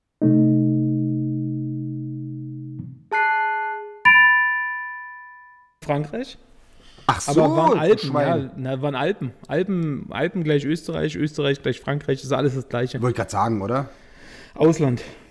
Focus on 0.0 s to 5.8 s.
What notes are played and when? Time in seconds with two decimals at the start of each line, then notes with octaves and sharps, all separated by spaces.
0.22 C3 A3 D#4
3.12 G#4 A5 F#6 C7
4.05 B5 A6 D7 F7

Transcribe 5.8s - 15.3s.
Frankreich. Ach so, Aber waren Alpen, ja, na, waren Alpen. Alpen. Alpen gleich Österreich, Österreich gleich Frankreich, ist alles das gleiche. Wollte ich gerade sagen, oder? Ausland.